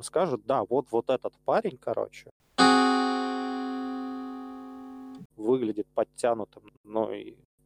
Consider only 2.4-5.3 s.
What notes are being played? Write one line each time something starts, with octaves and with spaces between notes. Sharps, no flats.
C4 F#4 G#4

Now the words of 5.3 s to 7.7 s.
выглядит подтянутым, ну и